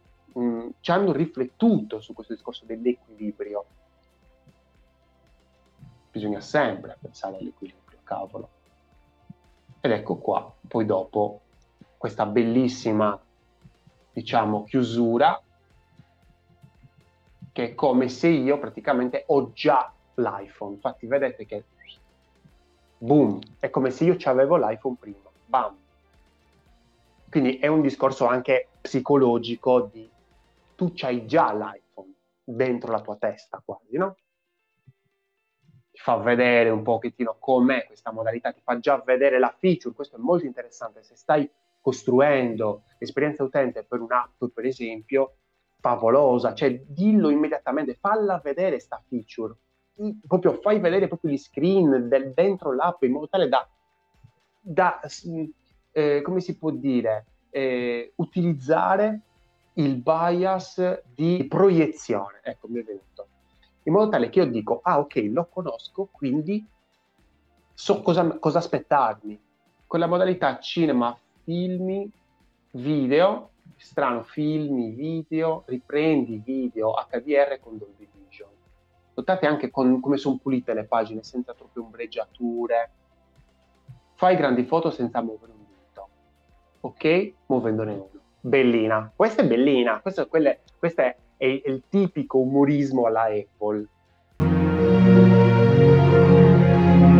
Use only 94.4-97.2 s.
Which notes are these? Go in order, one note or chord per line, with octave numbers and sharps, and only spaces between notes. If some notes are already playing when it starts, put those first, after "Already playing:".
Already playing: F2 D#3
A#2 F#3 A#4
F#2 C#3 F3
F2 C#3 F3 G#4